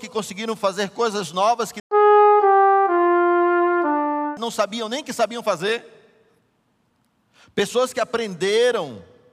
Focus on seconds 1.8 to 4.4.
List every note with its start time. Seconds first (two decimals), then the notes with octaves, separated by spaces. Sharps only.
1.93 G#4
2.41 G4
2.88 F4
3.84 D4